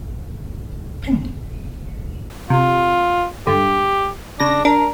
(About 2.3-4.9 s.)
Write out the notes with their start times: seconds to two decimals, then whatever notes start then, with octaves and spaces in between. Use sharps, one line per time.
2.50 C3 F4
3.47 G2 D3 G4
4.40 C#3 D4 A#6
4.65 D4 A#4